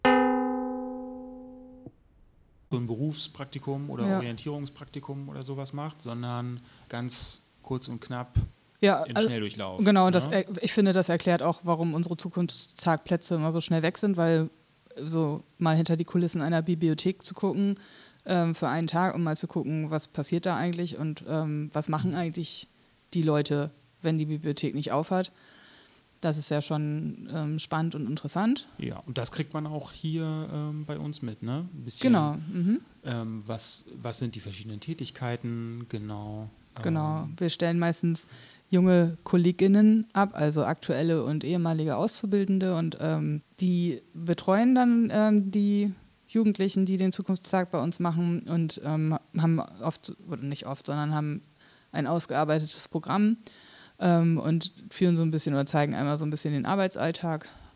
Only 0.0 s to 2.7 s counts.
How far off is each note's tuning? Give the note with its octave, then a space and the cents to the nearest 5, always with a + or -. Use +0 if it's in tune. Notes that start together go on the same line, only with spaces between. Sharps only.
C4 -45 G#4 +0 B4 -30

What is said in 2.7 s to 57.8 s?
so ein Berufspraktikum oder ja. Orientierungspraktikum oder sowas macht, sondern ganz kurz und knapp ja, in also, Schnelldurchlauf. Genau, ne? das, ich finde, das erklärt auch, warum unsere Zukunftstagplätze immer so schnell weg sind, weil so mal hinter die Kulissen einer Bibliothek zu gucken ähm, für einen Tag, um mal zu gucken, was passiert da eigentlich und ähm, was machen eigentlich die Leute, wenn die Bibliothek nicht aufhat. Das ist ja schon ähm, spannend und interessant. Ja, und das kriegt man auch hier ähm, bei uns mit, ne? Ein bisschen, genau. Mhm. Ähm, was, was sind die verschiedenen Tätigkeiten, genau. Genau, wir stellen meistens junge Kolleginnen ab, also aktuelle und ehemalige Auszubildende und ähm, die betreuen dann ähm, die Jugendlichen, die den Zukunftstag bei uns machen und ähm, haben oft, oder nicht oft, sondern haben ein ausgearbeitetes Programm ähm, und führen so ein bisschen oder zeigen einmal so ein bisschen den Arbeitsalltag.